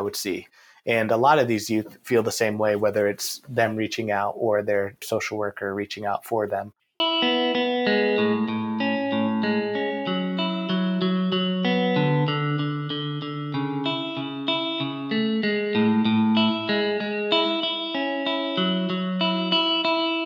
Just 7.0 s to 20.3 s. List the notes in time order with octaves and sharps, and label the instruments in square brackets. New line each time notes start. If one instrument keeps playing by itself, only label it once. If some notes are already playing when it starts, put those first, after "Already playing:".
Already playing: [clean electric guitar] E4
B3
B3
G#3
A2
A2
C#4
A2
G#3
C#4
F#3
E4
F#3
F#3
F#3
B3
D3
D3
D3
D3
D3
C#3
E4
C#3
E4
C#3
A3
G#3
A2
A2
E4
G#3
G#3
E4
E4
C#4
E4
F#3
F#3
E4
E4
E4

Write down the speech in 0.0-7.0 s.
would see. And a lot of these youth feel the same way, whether it's them reaching out or their social worker reaching out for them.